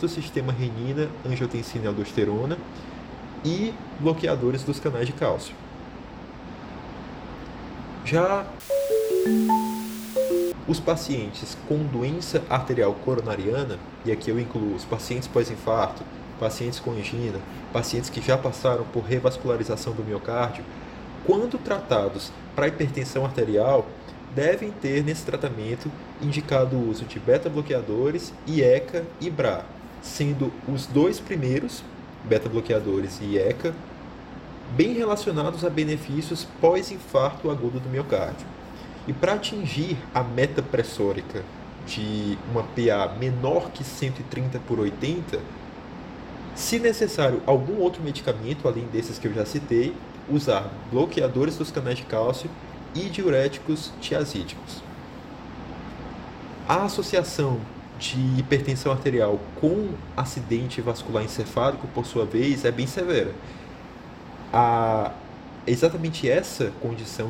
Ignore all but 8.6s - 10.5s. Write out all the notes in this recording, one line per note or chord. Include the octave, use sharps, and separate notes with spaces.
C#5
A4
F#4
A3
A5
C5
F4